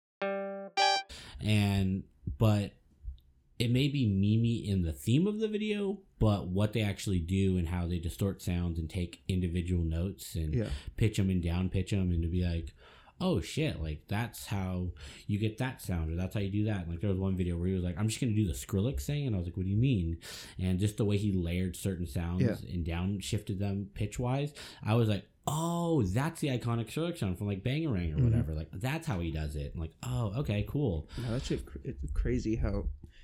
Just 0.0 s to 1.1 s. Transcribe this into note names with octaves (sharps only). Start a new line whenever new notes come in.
G3
G4 D5 G5 G#5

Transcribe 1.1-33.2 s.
and but it may be meme in the theme of the video, but what they actually do and how they distort sounds and take individual notes and Yeah. pitch them and down pitch them and to be like, oh shit, like that's how you get that sound or that's how you do that. Like there was one video where he was like, I'm just gonna do the Skrillex thing, and I was like, what do you mean? And just the way he layered certain sounds Yeah. and downshifted them pitch wise, I was like. Oh, that's the iconic Skrillex sound from like Bangarang or Mhm. whatever. Like that's how he does it. Like, oh, okay, cool. No, that shit, cr- it's crazy how